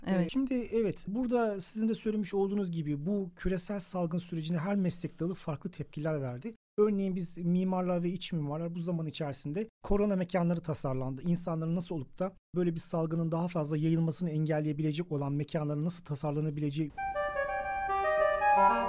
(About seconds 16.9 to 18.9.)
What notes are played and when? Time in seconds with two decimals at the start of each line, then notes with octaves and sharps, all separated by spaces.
16.98 G5
17.15 D5
17.36 C#5
17.48 G5
17.64 G5
17.89 G4
18.04 D#5
18.20 D5
18.41 G#5
18.56 G3
18.69 A#3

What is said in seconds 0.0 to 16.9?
Ee, evet. Şimdi evet burada sizin de söylemiş olduğunuz gibi bu küresel salgın sürecinde her meslek dalı farklı tepkiler verdi. Örneğin biz mimarlar ve iç mimarlar bu zaman içerisinde korona mekanları tasarlandı. İnsanların nasıl olup da böyle bir salgının daha fazla yayılmasını engelleyebilecek olan mekanların nasıl tasarlanabileceği